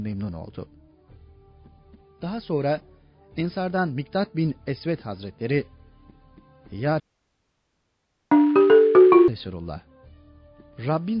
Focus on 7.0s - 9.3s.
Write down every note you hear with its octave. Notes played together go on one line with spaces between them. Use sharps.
D4
G4
A4
F#4
F4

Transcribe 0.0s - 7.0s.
memnun oldu. Daha sonra Ensardan Miktat bin Esvet Hazretleri Ya